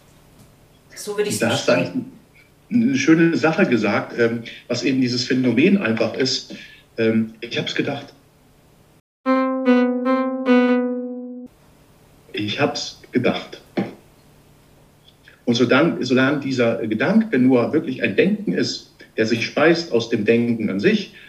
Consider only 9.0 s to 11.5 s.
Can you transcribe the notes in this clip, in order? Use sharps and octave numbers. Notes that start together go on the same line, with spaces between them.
C4
B3
C4
B3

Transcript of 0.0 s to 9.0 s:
So würde ich es beschreiben. Eine schöne Sache gesagt, ähm, was eben dieses Phänomen einfach ist. Ähm, ich habe es gedacht.